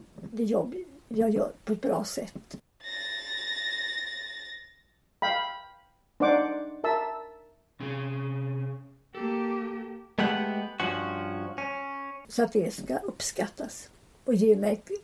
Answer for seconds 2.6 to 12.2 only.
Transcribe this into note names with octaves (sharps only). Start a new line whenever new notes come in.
A6 A#6
F5 G5 B5
D4 D#4 C5 D5 F#5 D6
A#4 E5 A5 E6
C3 C#4 G#4
A#3 G4 A4
G#3 A3 B3 G4 F#5
G2 F3 C#4 F#4
C#4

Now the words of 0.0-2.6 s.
det jobb jag gör på ett bra sätt.